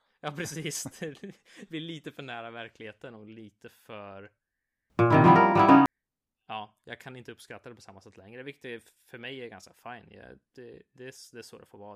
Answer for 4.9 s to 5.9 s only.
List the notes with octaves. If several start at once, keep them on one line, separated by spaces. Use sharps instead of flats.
A#2
C3 D#3 E4
F3 G3 B3 E4
A#4
G3 B3 E4
C#3 B3 C#4 D#4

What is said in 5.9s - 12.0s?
Ja, jag kan inte uppskatta det på samma sätt längre, vilket för mig är ganska fine. Ja, det, det, det är så det får vara.